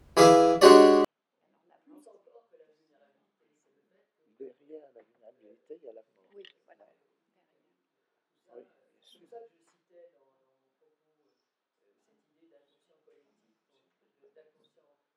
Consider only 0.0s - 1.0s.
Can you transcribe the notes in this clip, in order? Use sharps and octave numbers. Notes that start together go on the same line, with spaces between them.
E3 G#4 E5 F5 D6
G#3 D4 F#4 G4 C#5 D5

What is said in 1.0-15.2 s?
Alors la plus mort. encore que la vulnérabilité, c'est le fait que. Derrière la vulnérabilité, il y a la mort. Oui, voilà. Ouais. Derrière. Tout ça, Oui, euh, bien c'est sûr. Pour ça que je citais dans, mon propos euh, cette idée d'inconscient collectif, d'inconscient